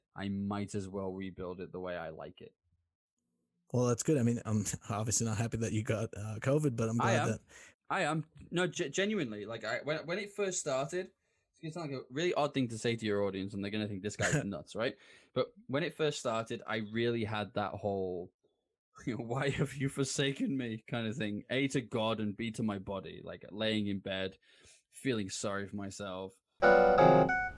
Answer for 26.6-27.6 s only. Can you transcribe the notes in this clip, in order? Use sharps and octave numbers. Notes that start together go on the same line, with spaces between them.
F#3 G3 B3 F4 F#4
C3 D#3 F3 F#3 G#4
F#5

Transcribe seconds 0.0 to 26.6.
I might as well rebuild it the way I like it. Well, that's good. I mean, I'm obviously not happy that you got uh, COVID, but I'm glad I that I am no g- genuinely like I when when it first started. It's like a really odd thing to say to your audience, and they're gonna think this guy's nuts, right? But when it first started, I really had that whole, why have you forsaken me kind of thing. A to God and B to my body, like laying in bed, feeling sorry for myself,